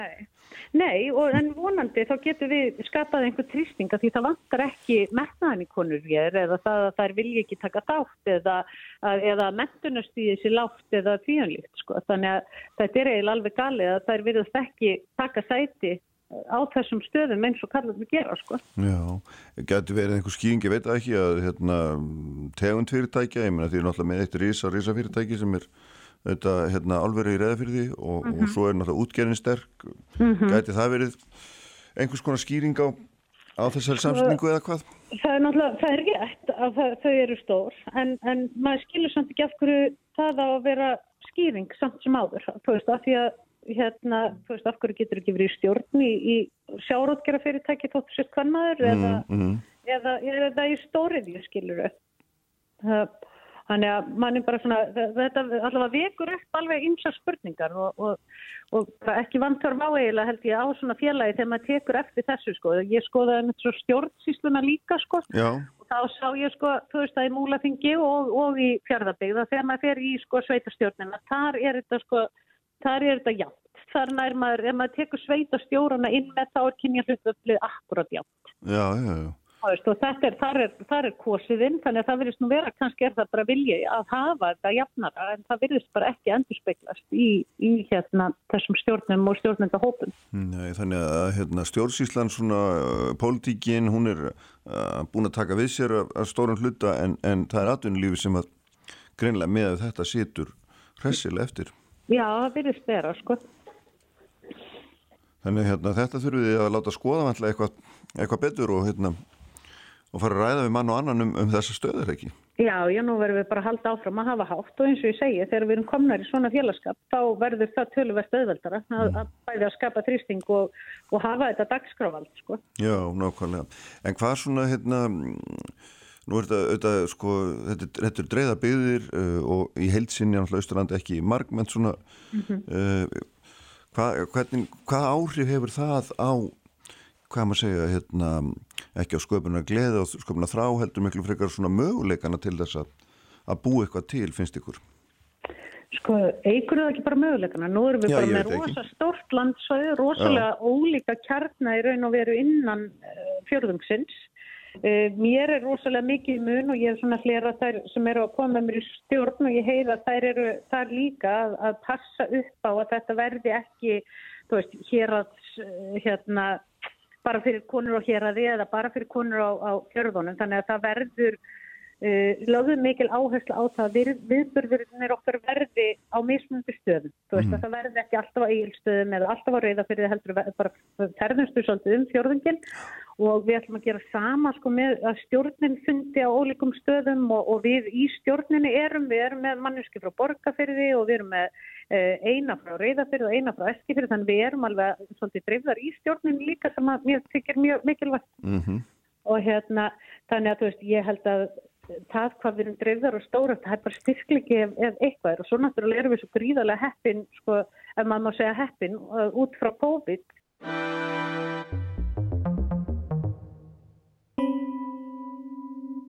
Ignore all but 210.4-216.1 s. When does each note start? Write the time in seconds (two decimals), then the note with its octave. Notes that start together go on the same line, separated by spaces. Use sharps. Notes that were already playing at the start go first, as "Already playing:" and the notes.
210.64 E3 D4 B4 G5
211.72 F#2
211.98 A#1
212.17 G#2
212.32 F2
212.45 F3
212.58 C2
212.71 F3
212.88 D#2
213.11 D#3
213.24 G#2
214.38 C4 C#4 B5